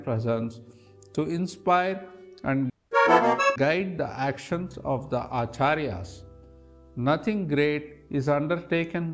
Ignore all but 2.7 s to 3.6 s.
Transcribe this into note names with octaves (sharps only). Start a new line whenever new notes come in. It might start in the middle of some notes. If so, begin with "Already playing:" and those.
A#4 C#5
F3 B3 E4 A4
B2 A#3
C#5 E6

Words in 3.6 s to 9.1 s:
guide the actions of the acharyas. Nothing great is undertaken